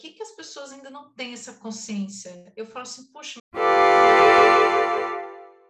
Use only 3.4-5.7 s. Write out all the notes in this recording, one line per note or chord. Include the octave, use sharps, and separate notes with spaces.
F4 G4 A4 B4 D5 F5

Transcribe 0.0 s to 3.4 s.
que, que as pessoas ainda não têm essa consciência? Eu falo assim, poxa,